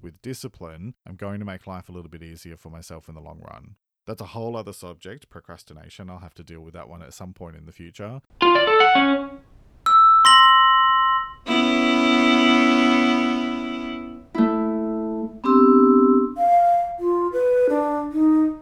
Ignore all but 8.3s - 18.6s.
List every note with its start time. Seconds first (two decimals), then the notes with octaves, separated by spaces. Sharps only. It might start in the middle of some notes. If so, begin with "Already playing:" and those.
8.42 F4
8.55 D5
8.67 A4
8.80 F#5
8.95 C#4
9.86 E6
10.25 C6 A#6 F#7
11.47 B3 C#4 E4
14.34 A3 E4
15.44 B3 C4 D4 G4 C6 E6
16.38 F5
16.99 F4
17.33 B4
17.69 D4
18.12 D#4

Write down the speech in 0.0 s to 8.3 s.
with discipline, I'm going to make life a little bit easier for myself in the long run. That's a whole other subject, procrastination. I'll have to deal with that one at some point in the future.